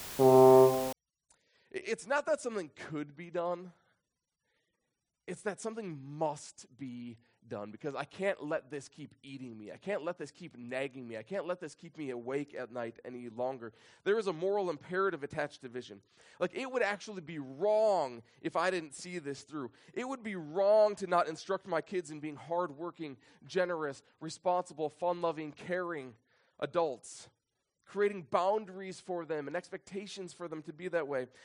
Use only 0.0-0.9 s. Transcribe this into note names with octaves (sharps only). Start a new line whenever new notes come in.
C3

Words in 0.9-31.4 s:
It's not that something could be done, it's that something must be done because I can't let this keep eating me. I can't let this keep nagging me. I can't let this keep me awake at night any longer. There is a moral imperative attached to vision. Like, it would actually be wrong if I didn't see this through. It would be wrong to not instruct my kids in being hardworking, generous, responsible, fun loving, caring adults creating boundaries for them and expectations for them to be that way.